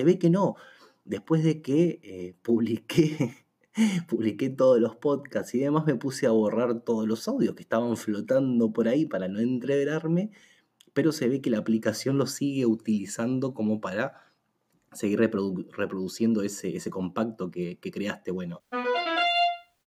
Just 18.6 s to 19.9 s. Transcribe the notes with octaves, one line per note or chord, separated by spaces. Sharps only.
B3
B4
F5
E4
F5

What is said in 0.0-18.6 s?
ve que no. Después de que eh, publiqué, publiqué todos los podcasts y demás, me puse a borrar todos los audios que estaban flotando por ahí para no entreverarme pero se ve que la aplicación lo sigue utilizando como para seguir reproduciendo ese, compacto que, creaste. Bueno,